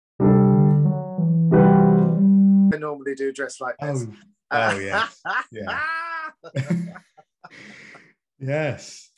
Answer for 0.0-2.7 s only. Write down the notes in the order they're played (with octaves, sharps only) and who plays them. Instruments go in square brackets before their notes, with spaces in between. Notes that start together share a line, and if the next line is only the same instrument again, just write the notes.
[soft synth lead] C3 [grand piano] G3 D4 A4
[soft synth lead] D3
F#3
E3
[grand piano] C3 G3 C4 F#4 B4
[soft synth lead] G3